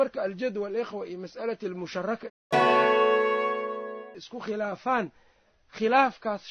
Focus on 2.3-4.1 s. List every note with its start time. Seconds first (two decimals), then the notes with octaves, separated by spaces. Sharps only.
2.52 A3 B3 F#4 C#5